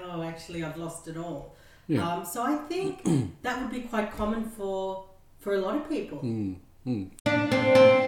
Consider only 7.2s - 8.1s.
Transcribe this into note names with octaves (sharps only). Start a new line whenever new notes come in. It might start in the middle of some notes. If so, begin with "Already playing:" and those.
D4
C4
C4